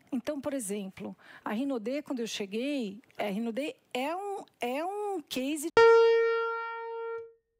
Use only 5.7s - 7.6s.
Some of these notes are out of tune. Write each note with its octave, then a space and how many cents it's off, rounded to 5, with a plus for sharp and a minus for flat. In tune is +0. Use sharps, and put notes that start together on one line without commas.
A#4 -30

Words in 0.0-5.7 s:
Então, por exemplo, a Rinode, quando eu cheguei, a Rinode é um, é um case